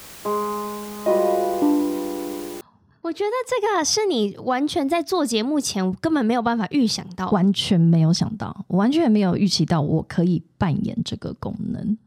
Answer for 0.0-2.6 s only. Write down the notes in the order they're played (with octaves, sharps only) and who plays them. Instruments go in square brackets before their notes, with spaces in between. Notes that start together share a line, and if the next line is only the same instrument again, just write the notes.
[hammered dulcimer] G#3
[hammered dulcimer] G3 F4 B4 [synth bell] F#4 D#5
[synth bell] D4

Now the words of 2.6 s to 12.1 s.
我觉得这个是你完全在做节目前根本没有办法预想到，完全没有想到，我完全没有预期到我可以扮演这个功能。